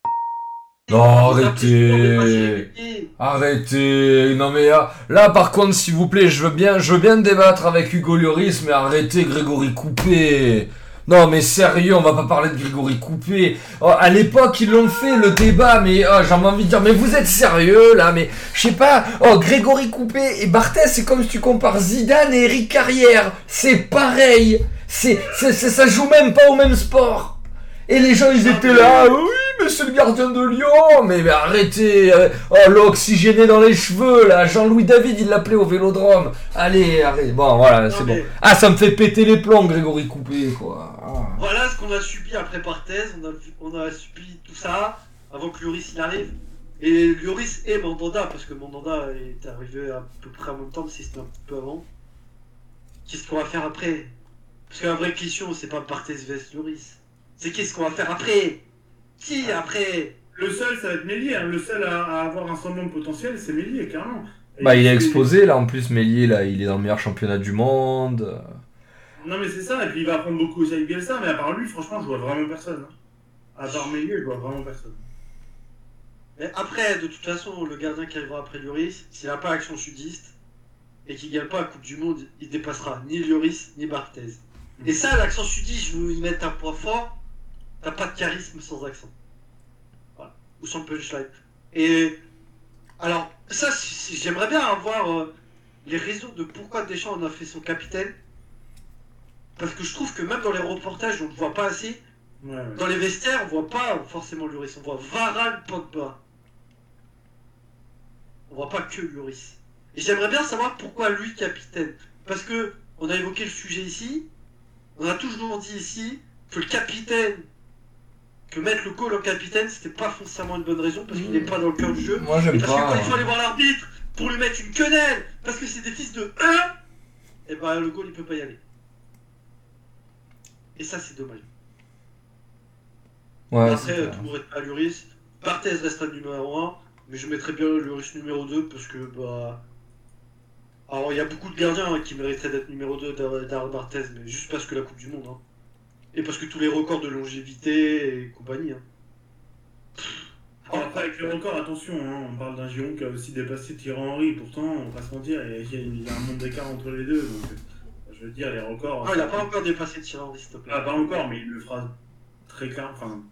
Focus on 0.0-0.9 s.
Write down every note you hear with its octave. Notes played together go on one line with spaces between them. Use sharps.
A#5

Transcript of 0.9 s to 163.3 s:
Non, arrêtez. Arrêtez, non mais là, là, par contre s'il vous plaît, je veux bien, je veux bien débattre avec Hugo Lloris, mais arrêtez Grégory Coupé. Non mais sérieux, on va pas parler de Grégory Coupé. Oh, à l'époque ils l'ont fait le débat, mais oh, j'ai envie de dire, mais vous êtes sérieux là, mais je sais pas. Oh Grégory Coupé et Barthez, c'est comme si tu compares Zidane et Eric Carrière, c'est pareil. C'est, ça joue même pas au même sport. Et les gens ils étaient là, oui mais c'est le gardien de Lyon, mais, mais arrêtez. euh, Oh, l'oxygéné dans les cheveux, là. Jean-Louis David, il l'appelait au vélodrome. Allez, arrête. Bon, voilà, c'est mais- bon. Ah, ça me fait péter les plombs, Grégory Coupé, quoi. Ah. Voilà ce qu'on a subi après Barthez, on a, vu- on a subi tout ça avant que Lloris il arrive. Et Lloris et Mandanda, parce que Mandanda est arrivé à peu près en même temps, si c'était un peu avant. Qu'est-ce qu'on va faire après? Parce que la vraie question, c'est pas Barthez vs Lloris. C'est qu'est-ce qu'on va faire après? Qui après le seul, ça va être Mélier. hein. Le seul à, à avoir un semblant de potentiel, c'est Mélier, clairement. Et Bah, il est exposé là en plus, Mélier là, il est dans le meilleur championnat du monde. Non, mais c'est ça, et puis il va apprendre beaucoup aussi avec Bielsa, mais à part lui, franchement, je vois vraiment personne. hein. À part Meunier, je vois vraiment personne. Mais après, de toute façon, le gardien qui arrivera après Lloris, s'il n'a pas action sudiste et qu'il gagne pas la Coupe du Monde, il dépassera ni Lloris ni Barthez. Et ça, l'accent sudiste, je veux y mettre un point fort. T'as pas de charisme sans accent. Voilà. Ou sans punchline. Et alors, ça, j'aimerais bien avoir euh, les raisons de pourquoi Deschamps en a fait son capitaine. Parce que je trouve que même dans les reportages, on ne voit pas assez. Ouais, ouais. Dans les vestiaires, on voit pas forcément Lloris, on voit Varane, Pogba. On voit pas que Lloris. Et j'aimerais bien savoir pourquoi lui capitaine. Parce que on a évoqué le sujet ici, on a toujours dit ici que le capitaine, que mettre le call en capitaine, c'était pas forcément une bonne raison parce qu'il n'est pas dans le cœur du jeu. Moi j'aime parce que quand pas. il faut aller voir l'arbitre pour lui mettre une quenelle, parce que c'est des fils de 1, et ben le goal il peut pas y aller. Et ça c'est dommage. Ouais, Après, euh, clair. tout le monde reste pas Lloris. Barthez reste un numéro 1, mais je mettrais bien Lloris numéro 2 parce que, bah. Alors, il y a beaucoup de gardiens hein, qui mériteraient d'être numéro 2 d'Ar- d'Ar Barthez, mais juste parce que la Coupe du Monde. Hein. Et parce que tous les records de longévité et compagnie. Hein. Alors, après, avec le record, attention, hein, on parle d'un Giron qui a aussi dépassé Thierry Henry, pourtant, on va se mentir, il y a- il y a, un monde d'écart entre les deux, donc je veux dire, les records. Ah, il a pas encore dépassé Thierry Henry, s'il te plaît. Ah, pas encore, mais il le fera très clair, enfin.